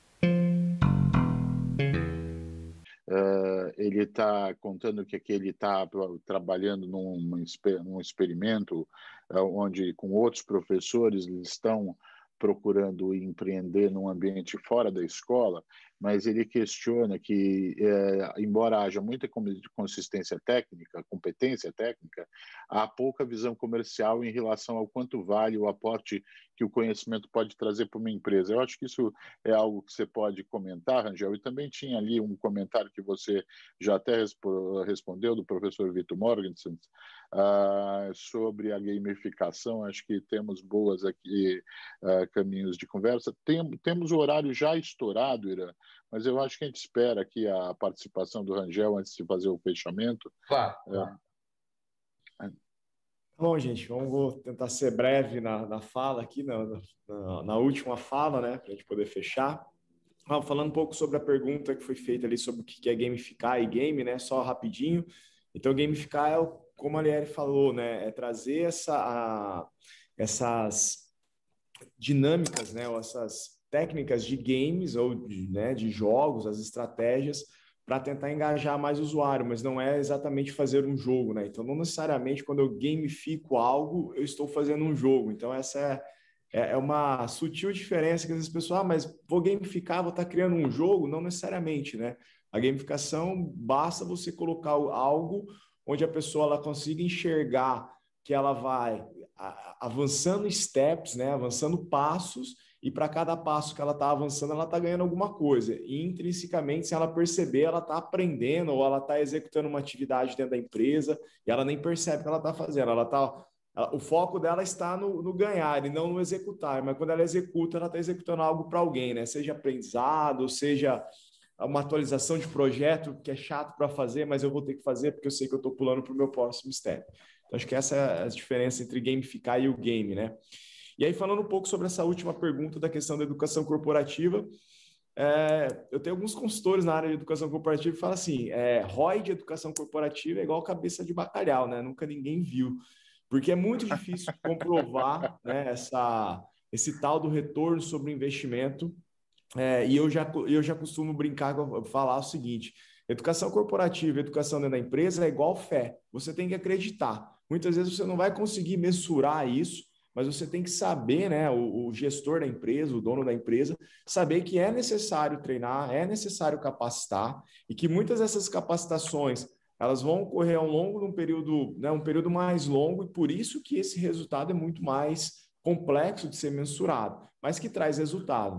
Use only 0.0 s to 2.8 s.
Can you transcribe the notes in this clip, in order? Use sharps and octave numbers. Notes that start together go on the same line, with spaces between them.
F3
F#1
E1
C#3
E2